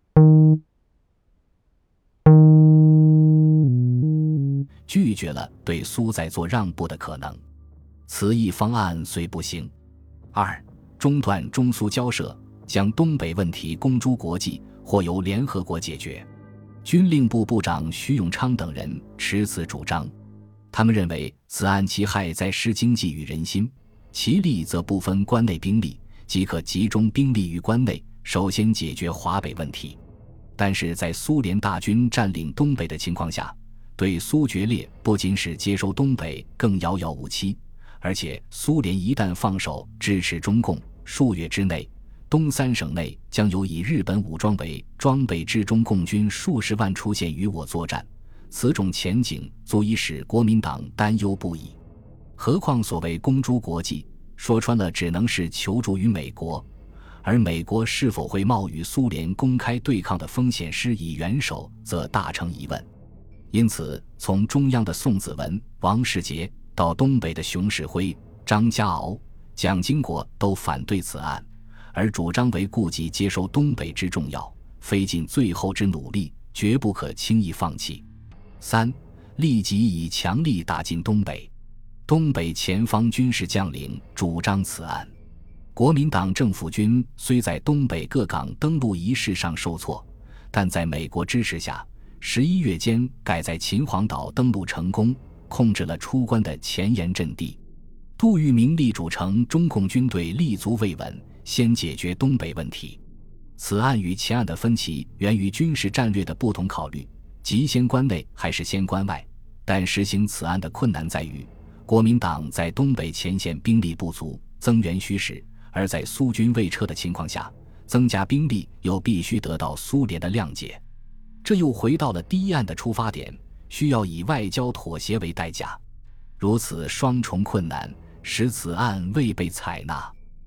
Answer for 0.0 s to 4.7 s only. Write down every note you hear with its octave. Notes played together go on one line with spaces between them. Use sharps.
D#3
D#3
C#3
B2
D#3
C#3